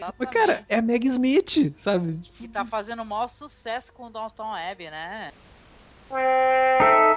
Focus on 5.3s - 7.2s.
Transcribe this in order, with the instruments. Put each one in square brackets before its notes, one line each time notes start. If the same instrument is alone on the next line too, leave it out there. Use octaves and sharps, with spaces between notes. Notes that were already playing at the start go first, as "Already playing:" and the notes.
[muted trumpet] C4
[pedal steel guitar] D#4 A4 E5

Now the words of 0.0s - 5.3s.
Exatamente. Mas, cara, é a Meg Smith, sabe? E tá fazendo o maior sucesso com o Dalton Webb, né?